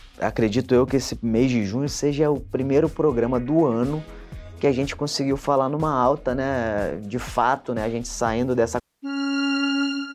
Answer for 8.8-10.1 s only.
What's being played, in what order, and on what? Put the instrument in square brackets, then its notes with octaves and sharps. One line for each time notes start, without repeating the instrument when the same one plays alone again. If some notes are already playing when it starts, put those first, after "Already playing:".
[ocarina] C#4 [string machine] F6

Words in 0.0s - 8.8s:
acredito eu que esse mês de junho seja o primeiro programa do ano que a gente conseguiu falar numa alta, né, de fato, né, a gente saindo dessa